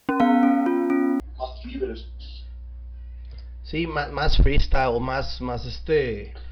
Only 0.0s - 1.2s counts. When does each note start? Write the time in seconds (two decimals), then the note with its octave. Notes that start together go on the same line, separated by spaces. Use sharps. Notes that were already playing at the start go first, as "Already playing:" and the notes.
0.09 C#4
0.20 B3 F5
0.43 C#4
0.66 F4
0.90 C#4